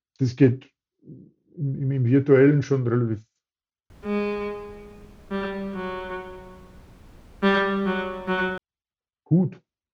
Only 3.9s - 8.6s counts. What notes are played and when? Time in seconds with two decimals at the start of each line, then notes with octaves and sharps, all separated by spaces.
4.05 G#3
5.32 G3
5.74 F#3
7.43 G3
7.85 F#3
8.28 F#3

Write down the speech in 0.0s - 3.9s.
das geht im, im, Virtuellen schon relativ